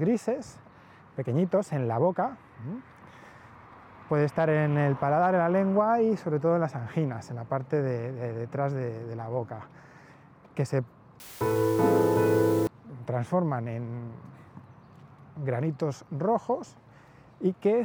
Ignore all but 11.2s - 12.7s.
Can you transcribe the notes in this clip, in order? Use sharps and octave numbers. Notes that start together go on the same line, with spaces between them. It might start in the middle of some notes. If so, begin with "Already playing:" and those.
A2 A4 B4
F3 G#3 C4 A4 B4
A2 A4 B4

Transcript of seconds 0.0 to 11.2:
grises, pequeñitos en la boca, puede estar en el paladar, en la lengua y sobre todo en las anginas, en la parte de, detrás de la boca que se